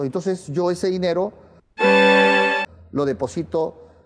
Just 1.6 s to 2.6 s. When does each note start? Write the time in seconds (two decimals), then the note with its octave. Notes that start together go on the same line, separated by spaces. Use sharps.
1.80 G3 C#4 B4 A5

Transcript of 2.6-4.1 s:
lo deposito